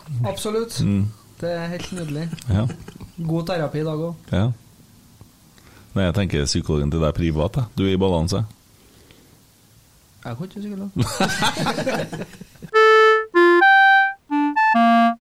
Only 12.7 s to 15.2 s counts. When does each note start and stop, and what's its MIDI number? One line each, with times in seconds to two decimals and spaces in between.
12.75 13.20 69
13.35 13.57 65
13.62 14.09 79
14.31 14.49 62
14.57 14.73 81
14.75 15.09 58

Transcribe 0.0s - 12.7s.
Absolutt. Mm. Det er helt nydelig. Ja. God terapi i dag òg. ja. Nei, jeg tenker psykologen til deg privat. Da. Du er i balanse. Jeg kan ikke sikkert det.